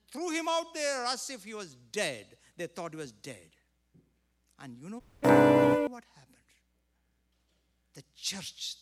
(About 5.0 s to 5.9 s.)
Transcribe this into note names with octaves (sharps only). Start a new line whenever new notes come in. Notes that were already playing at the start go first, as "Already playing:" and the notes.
C2 G#2 D4 B4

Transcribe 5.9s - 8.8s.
what happened? the church,